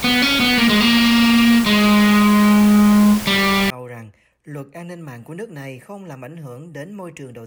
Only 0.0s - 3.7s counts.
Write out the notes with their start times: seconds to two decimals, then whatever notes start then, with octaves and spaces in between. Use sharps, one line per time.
0.04 B3
0.22 C#4
0.40 B3
0.58 A#3
0.69 G#3
0.81 A#3
1.66 G#3
3.27 G3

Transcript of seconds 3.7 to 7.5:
Âu rằng luật an ninh mạng của nước này không làm ảnh hưởng đến môi trường đầu